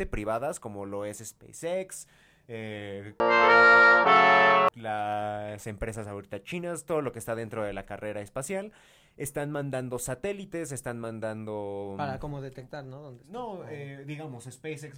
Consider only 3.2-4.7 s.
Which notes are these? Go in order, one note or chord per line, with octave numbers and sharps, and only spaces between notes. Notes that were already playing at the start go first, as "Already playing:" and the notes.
Already playing: A#2 F3 A#3
C5
A4
A#4
C#3 F#3 A3 A4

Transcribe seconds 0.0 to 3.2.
privadas como lo es SpaceX, eh,